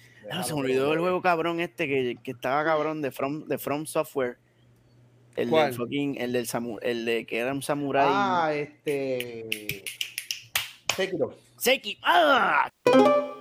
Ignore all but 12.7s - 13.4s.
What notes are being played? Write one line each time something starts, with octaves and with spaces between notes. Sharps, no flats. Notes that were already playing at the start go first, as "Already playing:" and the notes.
B4
C4
G#4
D5